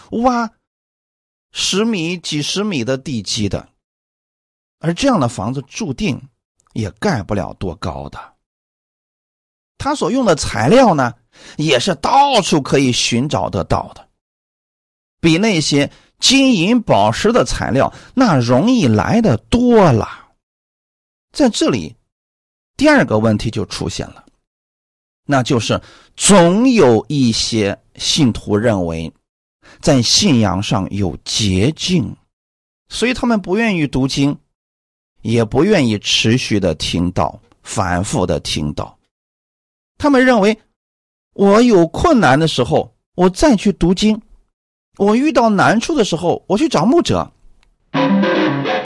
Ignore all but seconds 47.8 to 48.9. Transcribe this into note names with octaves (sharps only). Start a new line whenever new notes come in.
D#3 C#4 F#4 B4 C5
G3
E4 F#4 C5
D4 D#4 F#4 G#4 B4 C#5
C#3
G#4 A4 C5 F#5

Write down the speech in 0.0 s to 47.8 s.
挖十米、几十米的地基的，而这样的房子注定也盖不了多高的。他所用的材料呢，也是到处可以寻找得到的，比那些金银宝石的材料那容易来的多了。在这里，第二个问题就出现了。那就是总有一些信徒认为，在信仰上有捷径，所以他们不愿意读经，也不愿意持续的听到、反复的听到。他们认为，我有困难的时候，我再去读经；我遇到难处的时候，我去找牧者，